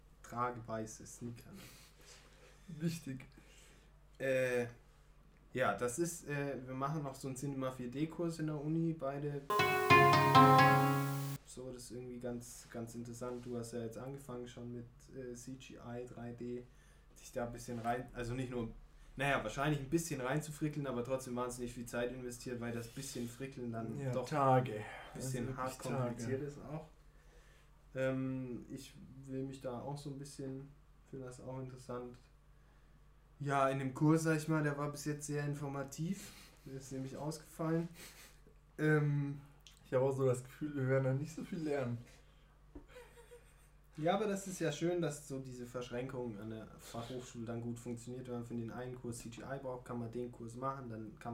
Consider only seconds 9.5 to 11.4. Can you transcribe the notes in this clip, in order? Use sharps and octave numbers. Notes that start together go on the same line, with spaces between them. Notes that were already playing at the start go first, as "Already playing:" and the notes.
Already playing: G#3
F#4
C#3 F4
D#4
C#3 C4
C#4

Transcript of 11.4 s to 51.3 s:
So, das ist irgendwie ganz, ganz interessant. Du hast ja jetzt angefangen schon mit äh, CGI, 3D, sich da ein bisschen rein, also nicht nur, naja, wahrscheinlich ein bisschen reinzufrickeln, aber trotzdem wahnsinnig viel Zeit investiert, weil das bisschen frickeln dann ja, doch Tage. ein bisschen also hart kompliziert Tage. ist auch. Ähm, ich will mich da auch so ein bisschen, finde das auch interessant, ja, in dem Kurs, sag ich mal, der war bis jetzt sehr informativ. Der ist nämlich ausgefallen. Ähm, ich habe auch so das Gefühl, wir werden da nicht so viel lernen. Ja, aber das ist ja schön, dass so diese Verschränkung an der Fachhochschule dann gut funktioniert. Wenn man für den einen Kurs CGI braucht, kann man den Kurs machen, dann kann